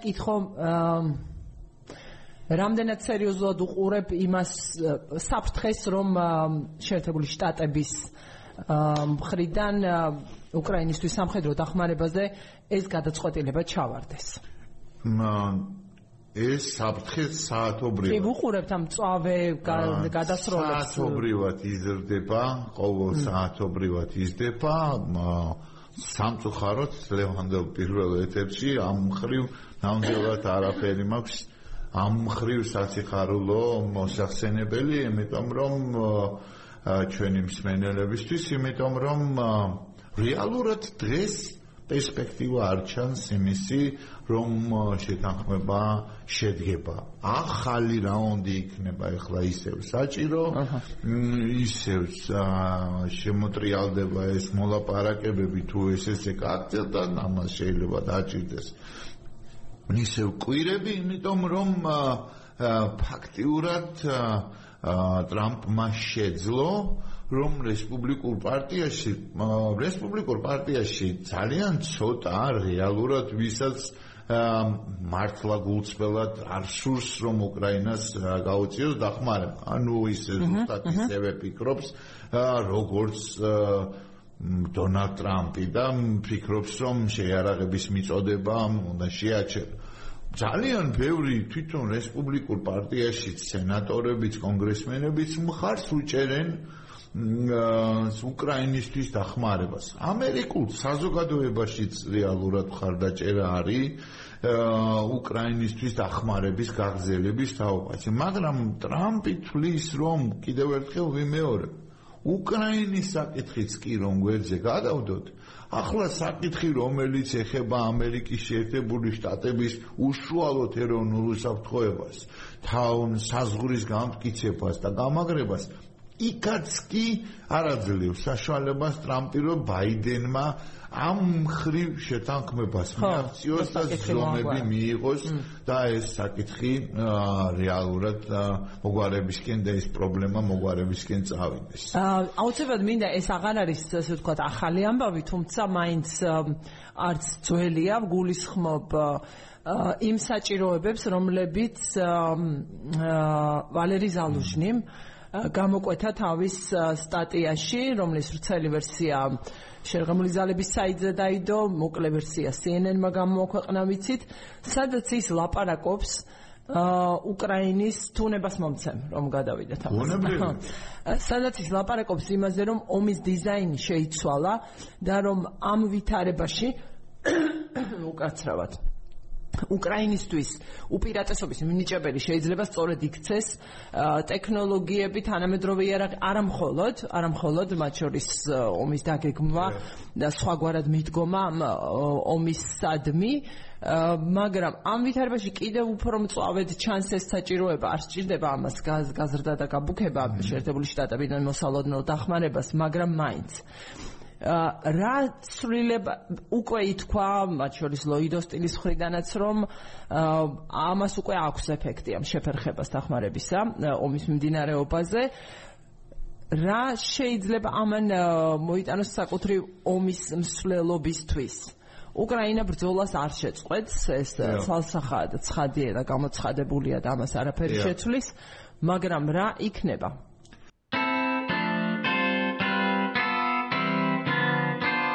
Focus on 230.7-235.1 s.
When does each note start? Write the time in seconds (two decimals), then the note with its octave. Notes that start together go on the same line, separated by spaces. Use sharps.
230.93 C4 E4 A4
231.49 F3 A3 D4
232.04 G3 C4 F4 A4 C5
232.60 G3 C4 F4 B4
233.15 B3 F4 A4
233.72 E3 G3 C4 E4
234.26 D3 F3 B3 F4
234.82 B3 D4 F4 C5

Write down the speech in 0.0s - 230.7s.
კითხო რამდენად სერიოზულად უყურებ იმას საფრთხეს რომ შეერთებული შტატების მხრიდან უკრაინისტვის სამხედრო დახმარებაზე ეს გადაწყვეტილება ჩავარდეს. ეს საფრთხე საათობრივად. კი ვუყურებთ ამ წავე გადასროლებს. საათობრივად იზრდება, ყოველ საათობრივად იზრდება სამწუხაროდ ლევანდო პირველ ეტაპში ამ ხრივ ნამდვილად არაფერი მაქვს. ამ ხრივ სასიხარულო მოსახსენებელი, იმიტომ რომ ჩვენი მსმენელებისთვის, იმიტომ რომ რეალურად დღეს პერსპექტივა არ ჩანს იმისი, რომ შეთანხმება შედგება. ახალი რაუნდი იქნება ახლა ისევ საჭირო, ისევ შემოტრიალდება ეს მოლაპარაკებები თუ ეს ესე კაცელთან, ამას შეიძლება დაჭირდეს. ისევ კვირები, იმიტომ რომ ფაქტიურად ტრამპმა შეძლო რომ რესპუბლიკურ პარტიაში რესპუბლიკურ პარტიაში ძალიან ცოტა რეალურად ვისაც მართლა გულწრფელად არ სურს რომ უკრაინას გაუწიოს დახმარება. ანუ ის ზუსტად ისევე ფიქრობს როგორც დონალდ ტრამპი და ფიქრობს რომ შეიარაღების მიწოდება უნდა შეაჩეროს. ძალიან ბევრი თვითონ რესპუბლიკურ პარტიაში სენატორებიც, კონგრესმენებიც მხარს უჭერენ უკრაინისტვის დახმარებას. ამერიკულ საზოგადოებაშიც რეალურად ხარდაჭერა არის უკრაინისტვის დახმარების გაგზელების თაობაზე. მაგრამ ტრამპი თვლის, რომ კიდევ ერთხელ ვიმეორებ, უკრაინის საკითხიც კი რომ გვერდზე გადავდოთ, ახლა საკითხი რომელიც ეხება ამერიკის შეერთებული შტატების უშუალოდ ეროვნულ უსაფრთხოებას, თან საზღურის გამტკიცებას და გამაგრებას იქაც კი არაძლევს საშუალებას ტრამპი რომ ბაიდენმა ამ ხრივ შეთანხმებას მიაღწიოს და ზომები მიიღოს და ეს საკითხი რეალურად მოგვარებისკენ და ეს პრობლემა მოგვარებისკენ წავიდეს. აუცილებლად მინდა ეს აღარ არის ასე ვთქვათ ახალი ამბავი, თუმცა მაინც არც ძველია გულისხმობ იმ საჭიროებებს, რომლებიც ვალერი ზალუჟნიმ გამოკვეთა თავის სტატიაში, რომლის ვრცელი ვერსია შერღამული ძალების საიტზე დაიდო, მოკლე ვერსია CNN-მა გამოაქვეყნა ვიცით, სადაც ის ლაპარაკობს აა უკრაინის თუნებას მომცემ რომ გადავიდეთ ამაზე. სადაც ის ლაპარაკობს იმაზე რომ ომის დიზაინი შეიცვალა და რომ ამ ვითარებაში უკაცრავად უკრაინისტვის უპირატესობის მინიჭებელი შეიძლება სწორედ იქცეს ტექნოლოგიები თანამედროვე არა მხოლოდ არა მხოლოდ მათ შორის ომის დაგეგმვა და სხვაგვარად მიდგომა ომის სადმი. მაგრამ ამ ვითარებაში კიდევ უფრო მწვავედ ჩანს ეს საჭიროება არ სჭირდება ამას გაზრდა და გაბუქება შეერთებული შტატებიდან მოსალოდნელ დახმარებას მაგრამ მაინც რა ცვლილება უკვე ითქვა მათ შორის ლოიდოს სტილის ხრიდანაც რომ ამას უკვე აქვს ეფექტი ამ შეფერხებას დახმარებისა ომის მიმდინარეობაზე. რა შეიძლება ამან მოიტანოს საკუთრივ ომის მსვლელობისთვის? უკრაინა ბრძოლას არ შეწყვეტს ეს ცალსახად ცხადია და გამოცხადებულია და ამას არაფერი შეცვლის მაგრამ რა იქნება